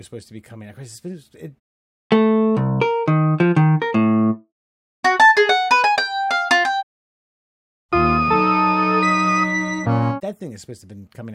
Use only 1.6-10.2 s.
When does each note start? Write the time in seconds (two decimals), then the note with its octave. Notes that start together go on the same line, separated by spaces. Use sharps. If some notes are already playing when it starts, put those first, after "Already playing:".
2.12 A3
2.57 C2
2.81 A#4
3.08 D#3
3.40 F3
3.56 D#3
3.82 A#4
3.94 A2
5.04 F#4
5.20 A5
5.37 G#4
5.49 F#5
5.71 B4
5.84 G#5
5.98 G5
6.31 F5
6.51 F4
6.65 G5
7.93 D#2 F4 D#6
8.30 F#3 D#4 A4
9.03 B6
9.86 A#2 C#4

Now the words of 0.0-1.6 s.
is supposed to be coming out. Been- it-